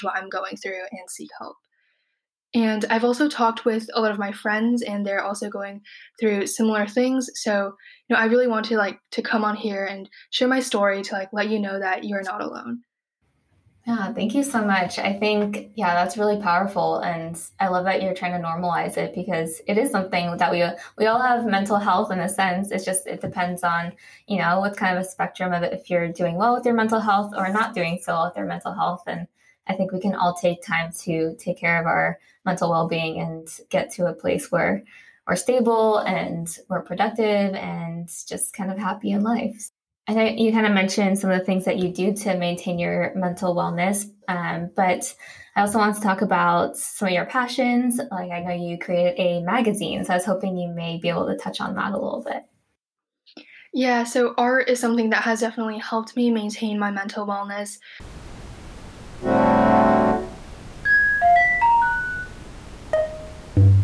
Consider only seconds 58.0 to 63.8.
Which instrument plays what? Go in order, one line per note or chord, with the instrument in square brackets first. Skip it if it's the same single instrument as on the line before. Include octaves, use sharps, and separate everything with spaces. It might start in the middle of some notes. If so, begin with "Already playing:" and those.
[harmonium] A2 D3 G3 A3 C4 F#4
[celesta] G#6
F5
B6
A#5
F#6
[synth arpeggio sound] D#5
G2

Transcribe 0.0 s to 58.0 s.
what I'm going through and seek help. And I've also talked with a lot of my friends, and they're also going through similar things. So, you know, I really want to like to come on here and share my story to like let you know that you're not alone. Yeah, thank you so much. I think, yeah, that's really powerful. And I love that you're trying to normalize it because it is something that we, we all have mental health in a sense. It's just, it depends on, you know, what kind of a spectrum of it if you're doing well with your mental health or not doing so well with your mental health. And I think we can all take time to take care of our mental well being and get to a place where we're stable and we're productive and just kind of happy in life. I know you kind of mentioned some of the things that you do to maintain your mental wellness, um, but I also want to talk about some of your passions. Like I know you created a magazine, so I was hoping you may be able to touch on that a little bit. Yeah, so art is something that has definitely helped me maintain my mental wellness.